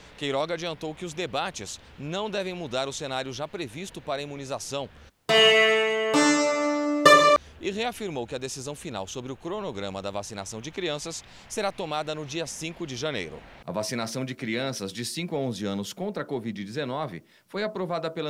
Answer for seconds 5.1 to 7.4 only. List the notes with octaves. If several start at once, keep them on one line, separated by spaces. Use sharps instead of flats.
A3
D4
D5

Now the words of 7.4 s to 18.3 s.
e reafirmou que a decisão final sobre o cronograma da vacinação de crianças será tomada no dia 5 de janeiro. A vacinação de crianças de 5 a 11 anos contra a Covid-19 foi aprovada pela